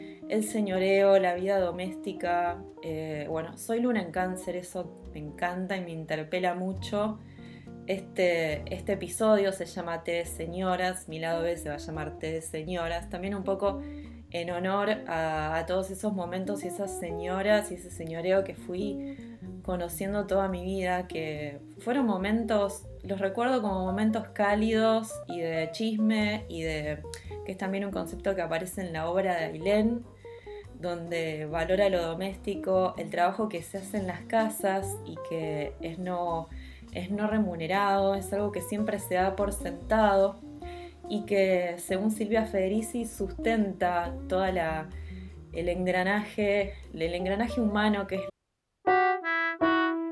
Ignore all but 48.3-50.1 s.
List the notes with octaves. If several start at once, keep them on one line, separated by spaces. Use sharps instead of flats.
F#4 G4 F#5
E4
E4 F#4 E5